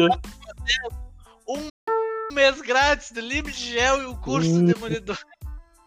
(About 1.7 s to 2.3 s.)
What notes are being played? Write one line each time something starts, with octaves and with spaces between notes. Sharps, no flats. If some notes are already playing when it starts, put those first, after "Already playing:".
A4